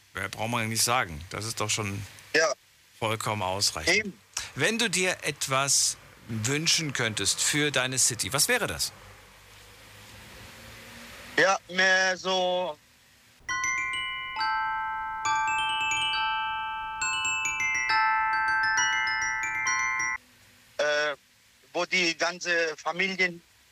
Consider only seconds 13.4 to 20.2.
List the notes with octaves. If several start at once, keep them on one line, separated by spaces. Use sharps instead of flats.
C6 F#6 B6
C7
D7
F#7
A5 E6 G6
A5 D6 G6 D7
D7
E7
G7
F#7
E7
D7
G7
F#7
A5 E6 G6
C6 F#6 E7
F#7
E7
D7
C7
B6
A5 E6 G6 A6
G6
G6
A6
B5 F#6 B6
C7
A6
B6
D7
C7
C6 F#6 B6
C7
B6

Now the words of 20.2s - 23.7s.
äh, wo die ganze Familien